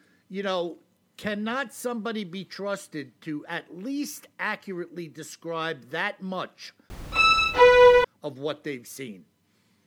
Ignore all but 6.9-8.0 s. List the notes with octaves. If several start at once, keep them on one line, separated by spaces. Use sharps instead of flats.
E6
B4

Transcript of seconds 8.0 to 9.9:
of what they've seen?